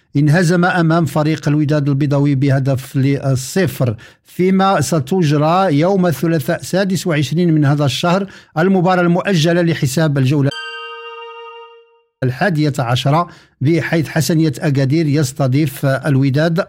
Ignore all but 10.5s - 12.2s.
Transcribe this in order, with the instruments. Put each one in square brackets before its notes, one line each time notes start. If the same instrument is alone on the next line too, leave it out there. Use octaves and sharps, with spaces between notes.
[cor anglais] A#4 [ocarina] D#6 [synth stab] G6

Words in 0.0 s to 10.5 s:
انهزم أمام فريق الوداد البيضاوي بهدف للصفر فيما ستجرى يوم الثلاثاء 26 من هذا الشهر المباراة المؤجلة لحساب الجولة